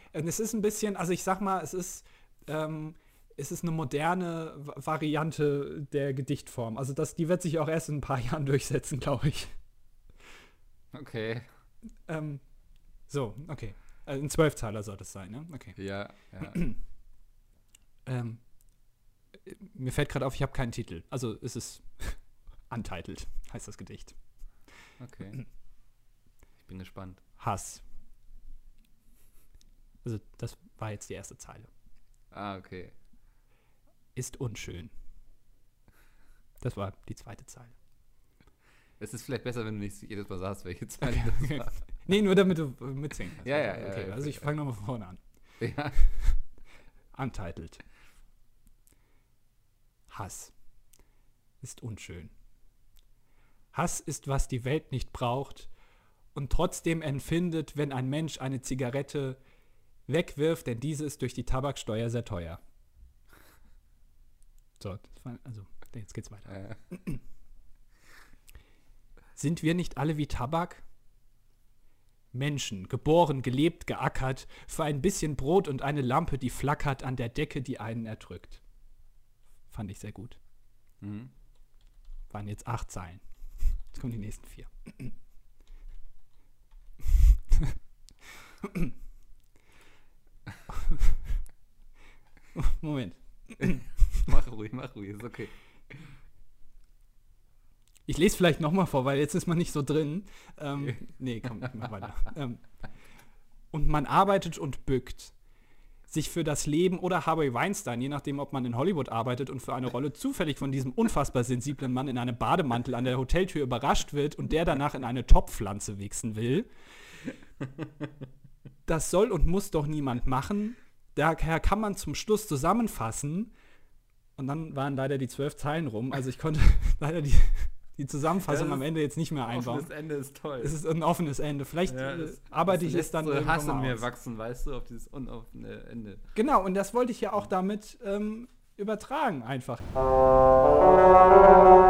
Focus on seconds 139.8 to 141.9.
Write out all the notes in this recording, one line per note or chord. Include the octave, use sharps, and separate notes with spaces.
C3
D3
F#3
F#3
F#3
G3
G3
F#3
F#3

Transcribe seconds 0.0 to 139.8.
Und es ist ein bisschen, also ich sag mal, es ist, ähm, es ist eine moderne Va- Variante der Gedichtform. Also das, die wird sich auch erst in ein paar Jahren durchsetzen, glaube ich. Okay. Ähm, so, okay. Äh, ein Zwölfteiler soll das sein, ne? Okay. Ja, ja. Ähm, äh, mir fällt gerade auf, ich habe keinen Titel. Also es ist untitled, heißt das Gedicht. Okay. Ich bin gespannt. Hass. Also das war jetzt die erste Zeile. Ah, okay. Ist unschön. Das war die zweite Zeile. Es ist vielleicht besser, wenn du nicht jedes Mal sagst, welche Zeile das war. Nee, nur damit du äh, mitsingen kannst. Ja, ja, ja, Okay, ja, also ich fange nochmal von vorne an. Ja. Untitled. Hass ist unschön. Hass ist, was die Welt nicht braucht und trotzdem empfindet, wenn ein Mensch eine Zigarette wegwirft, denn diese ist durch die Tabaksteuer sehr teuer. So, also jetzt geht's weiter. Äh, Sind wir nicht alle wie Tabak? Menschen, geboren, gelebt, geackert, für ein bisschen Brot und eine Lampe, die flackert an der Decke, die einen erdrückt. Fand ich sehr gut. mhm. Waren jetzt acht Zeilen. Jetzt kommen die nächsten vier. Moment. Mach ruhig, mach ruhig, ist okay. Ich lese vielleicht nochmal vor, weil jetzt ist man nicht so drin. Ähm, nee, komm, ich mach weiter. Ähm, und man arbeitet und bückt sich für das Leben oder Harvey Weinstein, je nachdem, ob man in Hollywood arbeitet und für eine Rolle zufällig von diesem unfassbar sensiblen Mann in einem Bademantel an der Hoteltür überrascht wird und der danach in eine Topfpflanze wichsen will. Das soll und muss doch niemand machen. Daher kann man zum Schluss zusammenfassen. Und dann waren leider die zwölf Zeilen rum. Also ich konnte leider die, die Zusammenfassung Das am ist- Ende jetzt nicht mehr einbauen. Offenes Ende ist toll. Es ist ein offenes Ende. Vielleicht Ja, äh, das- arbeite ich das es dann so Hass in mir aus. wachsen, weißt du, auf dieses unoffene Ende. Genau, und das wollte ich ja auch damit ähm, übertragen einfach.